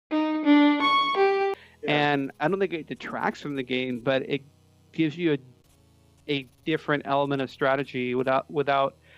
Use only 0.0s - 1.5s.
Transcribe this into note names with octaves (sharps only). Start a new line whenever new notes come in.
D#4
D4
C#6
G4